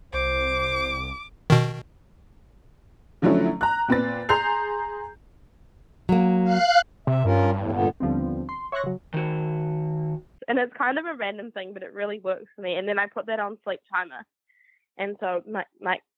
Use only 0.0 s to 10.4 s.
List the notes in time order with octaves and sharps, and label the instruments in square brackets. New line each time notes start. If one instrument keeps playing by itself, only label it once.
[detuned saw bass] C2 [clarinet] C5 [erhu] D6
[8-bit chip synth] B2 D#3
[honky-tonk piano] D3 F3 F#3 A3 C#4 E4
A#5 F#6
A#2 C4 B4 A6
G#4 A#5 C6 G6 C7 F7
[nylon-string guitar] F#3 A#3
[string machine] F5 F#6
[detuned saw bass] C3 [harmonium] E5
[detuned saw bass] G2 [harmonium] C#4 F4 A#4
[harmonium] E2 A2
A#2 D3 B3
[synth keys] D#2 D3 F3 G3 B3 C4
C6
C#5 E5 C6 C#6 F#6 A#6
C#3 F#3
[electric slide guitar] D#3 F#4